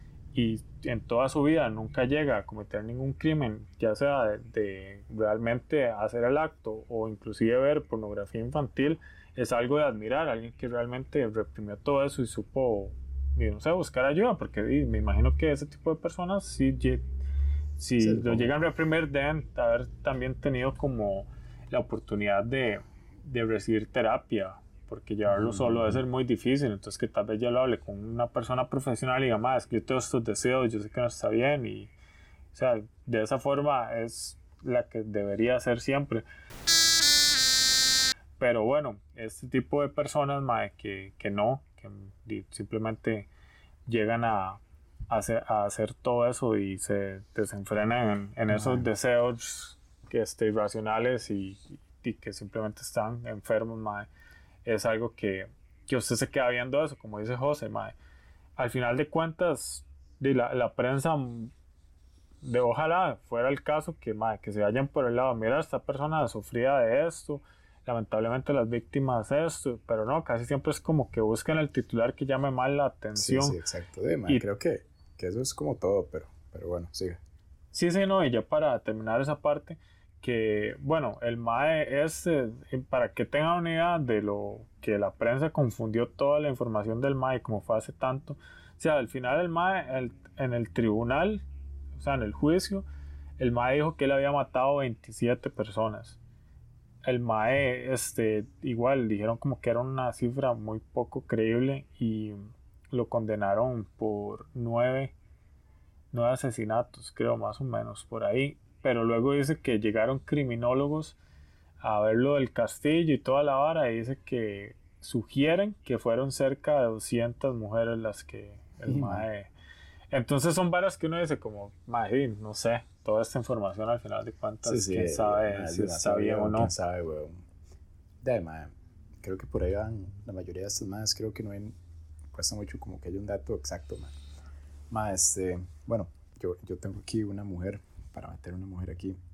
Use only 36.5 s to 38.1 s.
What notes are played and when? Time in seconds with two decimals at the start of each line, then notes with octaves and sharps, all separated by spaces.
36.67 E4
37.01 D4
37.35 C4